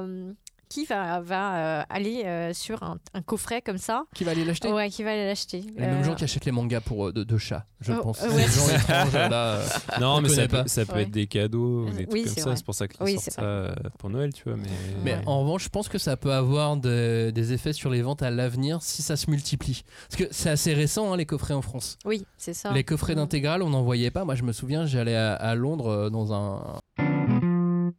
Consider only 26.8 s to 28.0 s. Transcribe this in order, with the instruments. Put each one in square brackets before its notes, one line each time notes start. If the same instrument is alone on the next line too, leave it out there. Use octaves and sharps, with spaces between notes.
[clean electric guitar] D3 F3 B3 C#4 D4
B2 G#3 B3
F3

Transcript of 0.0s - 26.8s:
Qui va, va euh, aller euh, sur un, un coffret comme ça Qui va aller l'acheter Ouais, qui va aller l'acheter. Les mêmes Euh, gens qui achètent les mangas pour euh, de, de chats, je Oh, pense. Les gens étranges là. euh, Non, on mais ça peut, pas. ça peut Ouais. être des cadeaux ou des Euh, trucs oui, comme c'est ça. C'est pour ça qu'ils Oui, sortent c'est ça pour Noël, tu vois. Mais, Mais Ouais. en revanche, je pense que ça peut avoir de- des effets sur les ventes à l'avenir si ça se multiplie. Parce que c'est assez récent, hein, les coffrets en France. Oui, c'est ça. Les coffrets d'intégrale, on n'en voyait pas. Moi, je me souviens, j'allais à, à Londres dans un,